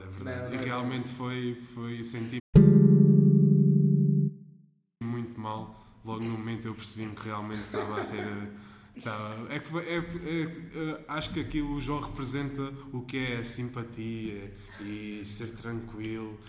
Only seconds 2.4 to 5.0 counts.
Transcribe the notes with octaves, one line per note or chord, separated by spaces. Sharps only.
D3 F3 G3 G#3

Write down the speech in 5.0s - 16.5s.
muito mal. Logo no momento eu percebi-me que realmente estava a ter. estava- é que foi- é- é- é- acho que aquilo o João representa o que é a simpatia e ser tranquilo.